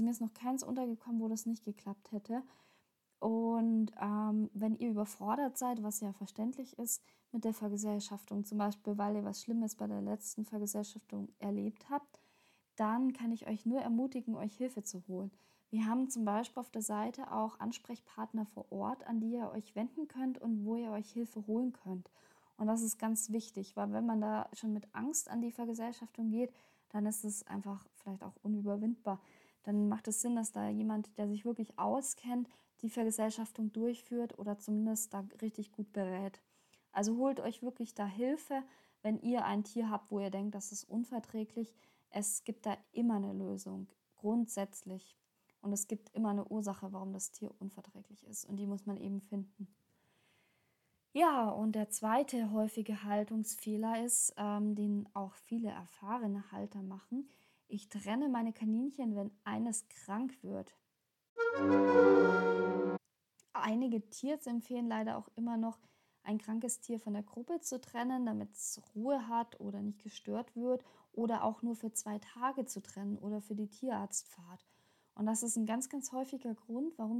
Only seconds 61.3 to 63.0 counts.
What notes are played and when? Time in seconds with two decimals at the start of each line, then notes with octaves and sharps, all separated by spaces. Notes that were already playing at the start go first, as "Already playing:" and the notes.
61.38 A#4
61.53 G2 C#5
61.69 B4
61.85 F#3 B4
61.94 A#4
62.03 G4
62.13 F#3 A#4
62.47 G2
62.78 F#3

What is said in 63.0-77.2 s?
Einige Tiers empfehlen leider auch immer noch, ein krankes Tier von der Gruppe zu trennen, damit es Ruhe hat oder nicht gestört wird oder auch nur für zwei Tage zu trennen oder für die Tierarztfahrt. Und das ist ein ganz, ganz häufiger Grund, warum